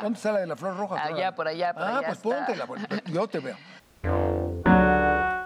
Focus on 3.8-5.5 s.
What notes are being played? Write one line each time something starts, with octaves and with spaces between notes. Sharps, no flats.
G1 F2
C#2 D3 F#3 F#4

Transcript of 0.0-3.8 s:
¿Dónde está la de la flor roja? Allá, por allá, por ah, allá pues póntela. Yo te veo.